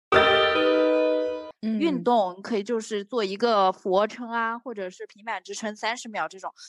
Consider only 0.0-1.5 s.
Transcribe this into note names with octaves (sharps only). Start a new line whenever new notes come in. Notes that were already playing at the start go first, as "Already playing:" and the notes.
G4 A4 A#4 D#5 D#6 F6 A6
D#4 B4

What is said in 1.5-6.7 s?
运嗯动可以就是做一个俯卧撑啊，或者是平板支撑三十秒这种